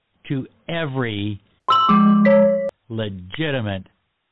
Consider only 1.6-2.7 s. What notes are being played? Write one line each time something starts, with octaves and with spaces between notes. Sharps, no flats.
C6 E6 F#7
F3 G#3 D6
C#5 B6